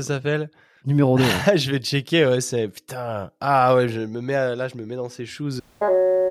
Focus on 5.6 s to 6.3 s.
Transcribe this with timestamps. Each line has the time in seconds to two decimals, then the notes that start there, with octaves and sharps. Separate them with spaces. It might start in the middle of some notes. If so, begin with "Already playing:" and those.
5.81 G#3
5.88 F#3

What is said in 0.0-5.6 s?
ça s'appelle. Numéro 2. Ah, je vais checker, ouais, c'est putain. Ah ouais, je me mets à- là, je me mets dans ces shoes.